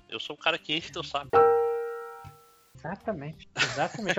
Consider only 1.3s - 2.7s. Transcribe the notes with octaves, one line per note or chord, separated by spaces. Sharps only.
A#4 G5 E6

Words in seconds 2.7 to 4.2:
Exatamente, exatamente.